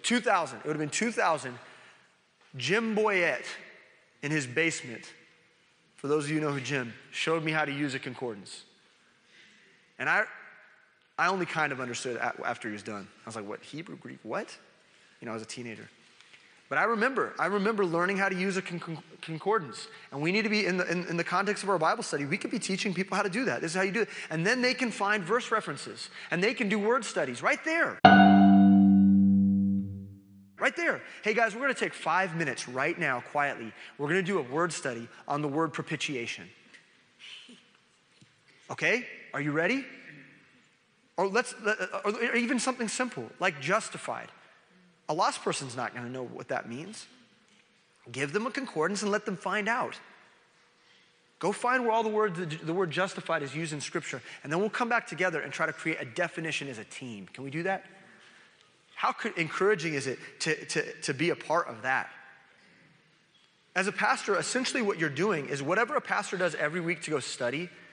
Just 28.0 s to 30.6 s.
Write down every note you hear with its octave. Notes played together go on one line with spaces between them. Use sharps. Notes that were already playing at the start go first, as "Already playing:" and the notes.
G2 F5 F#5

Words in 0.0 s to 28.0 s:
2000. It would have been 2000. Jim Boyette in his basement, for those of you who know who Jim, showed me how to use a concordance. And I, I only kind of understood after he was done. I was like, what, Hebrew, Greek, what? You know, I was a teenager. But I remember, I remember learning how to use a concordance. And we need to be, in the, in, in, the context of our Bible study, we could be teaching people how to do that. This is how you do it. And then they can find verse references and they can do word studies right there,